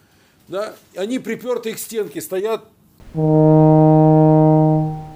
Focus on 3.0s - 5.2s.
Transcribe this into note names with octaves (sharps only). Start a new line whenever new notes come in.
D#3